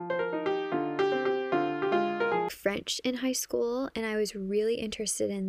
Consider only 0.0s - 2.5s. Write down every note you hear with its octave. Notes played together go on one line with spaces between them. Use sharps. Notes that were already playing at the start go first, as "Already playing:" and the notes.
Already playing: F3
C5
A#4
D#4
G4
D3 F4
G4
C4
G4
D3 F4
G4
G#3 F4
A#4
F3 G#4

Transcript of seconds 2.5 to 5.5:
French in high school and I was really interested in